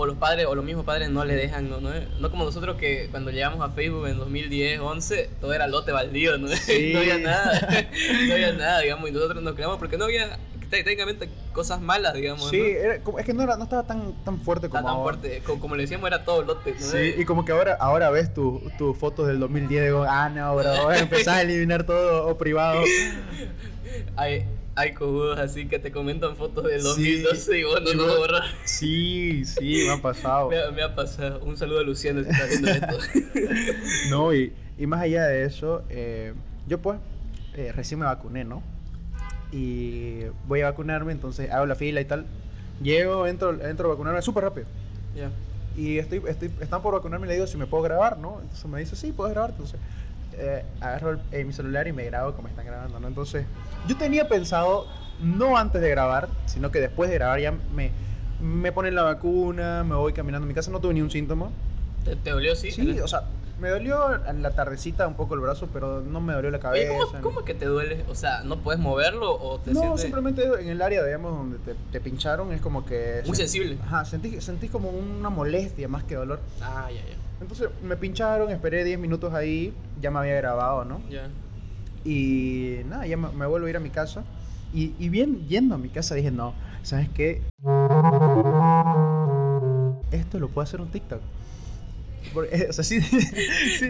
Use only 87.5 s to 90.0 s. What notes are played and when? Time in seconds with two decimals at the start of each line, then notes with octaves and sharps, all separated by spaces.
87.61 C#3
87.89 C#3
87.94 D#3
88.03 E3
88.11 C#3
88.20 D#3
88.28 C#3
88.35 A2
88.43 C#3
88.52 D#3
88.60 E3
88.84 E3
88.94 D#3
89.27 C#3
89.60 C3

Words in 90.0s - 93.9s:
Esto lo puedo hacer un TikTok. Porque, o sea, sí, sí.